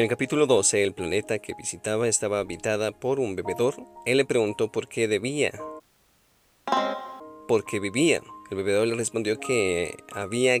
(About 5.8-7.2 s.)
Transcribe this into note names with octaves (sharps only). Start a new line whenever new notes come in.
G#3 C4 C#4